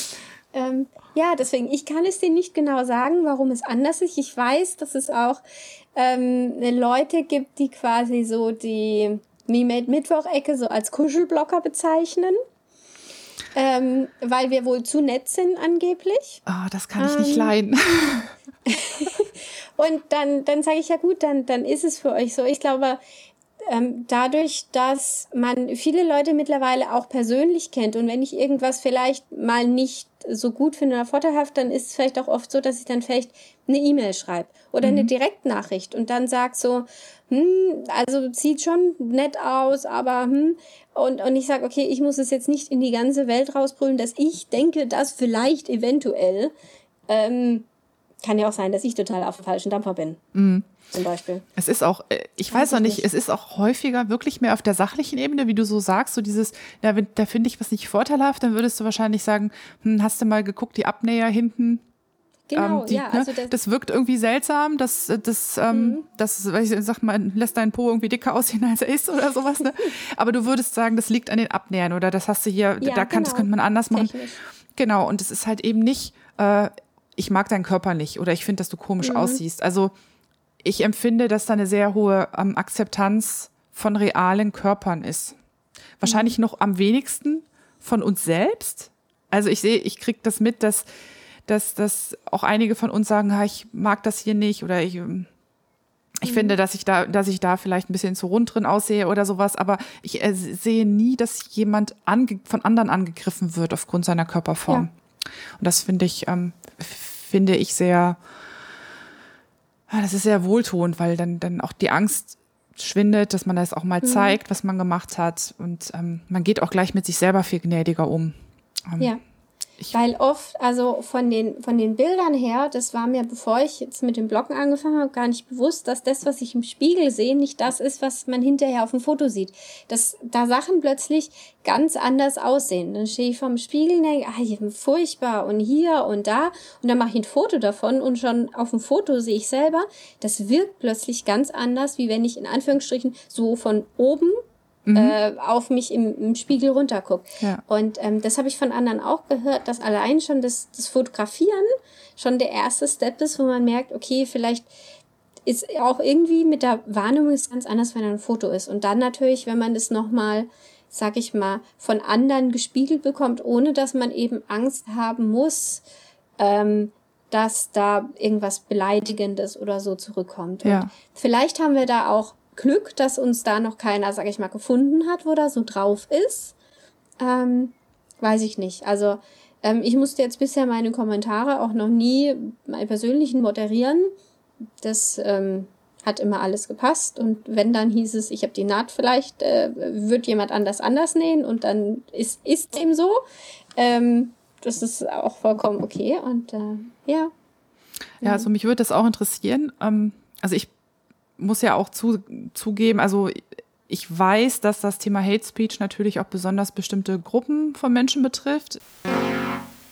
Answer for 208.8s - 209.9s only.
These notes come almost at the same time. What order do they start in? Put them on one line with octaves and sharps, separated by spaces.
F#3 C4 A#3 C#3 F#2